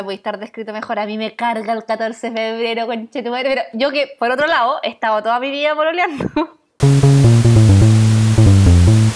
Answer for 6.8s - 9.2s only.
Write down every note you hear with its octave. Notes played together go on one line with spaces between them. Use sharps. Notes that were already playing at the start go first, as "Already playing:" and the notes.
C#3
C#3
A#2
A#2
A2
G2
A2
A2
G2
F2
A2